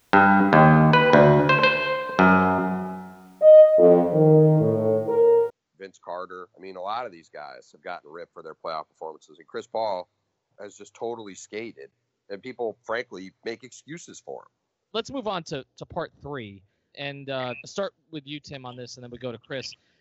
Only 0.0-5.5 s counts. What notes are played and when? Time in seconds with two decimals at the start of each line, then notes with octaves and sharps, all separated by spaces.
0.13 G2
0.53 D#2
0.93 B4
1.13 D2
1.49 C5
1.63 C5
2.19 F#2
3.42 D#5
3.78 F2
4.12 D#3
4.60 A2
5.08 A#4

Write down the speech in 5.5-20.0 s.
Vince Carter. I mean, a lot of these guys have gotten ripped for their playoff performances, and Chris Paul has just totally skated, and people frankly make excuses for him. let's move on to, to part three and uh, start with you, Tim, on this, and then we go to Chris.